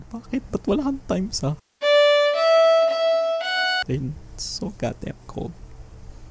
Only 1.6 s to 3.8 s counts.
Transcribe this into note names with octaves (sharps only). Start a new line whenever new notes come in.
D5
E5
E5
F#5